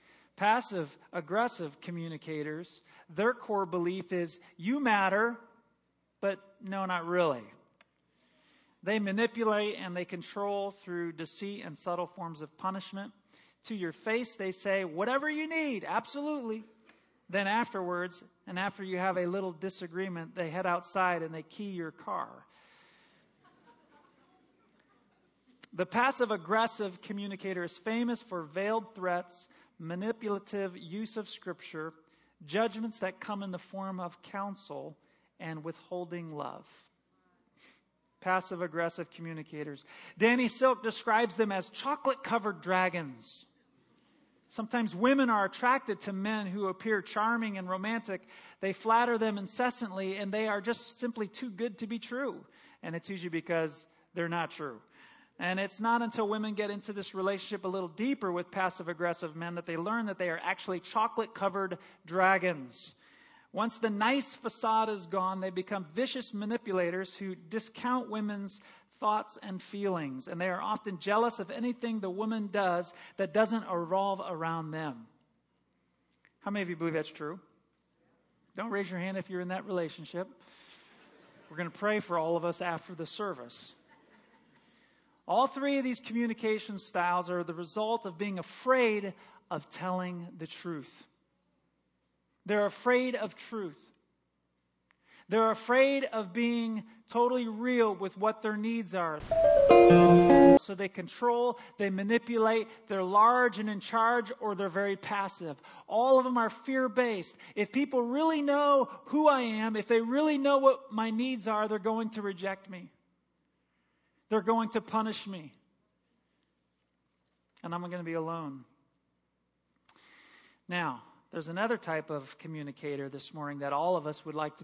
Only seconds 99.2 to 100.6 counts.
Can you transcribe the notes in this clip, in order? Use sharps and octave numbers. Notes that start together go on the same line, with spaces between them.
E5
D5
C#5
F4 A#4
F3
F3
C#4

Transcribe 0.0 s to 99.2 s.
Passive aggressive communicators, their core belief is you matter, but no, not really. They manipulate and they control through deceit and subtle forms of punishment. To your face, they say, whatever you need, absolutely. Then afterwards, and after you have a little disagreement, they head outside and they key your car. The passive aggressive communicator is famous for veiled threats manipulative use of scripture, judgments that come in the form of counsel, and withholding love. Passive aggressive communicators. Danny Silk describes them as chocolate covered dragons. Sometimes women are attracted to men who appear charming and romantic. They flatter them incessantly and they are just simply too good to be true. And it's usually because they're not true. And it's not until women get into this relationship a little deeper with passive aggressive men that they learn that they are actually chocolate covered dragons. Once the nice facade is gone, they become vicious manipulators who discount women's thoughts and feelings. And they are often jealous of anything the woman does that doesn't revolve around them. How many of you believe that's true? Don't raise your hand if you're in that relationship. We're going to pray for all of us after the service. All three of these communication styles are the result of being afraid of telling the truth. They're afraid of truth. They're afraid of being totally real with what their needs are.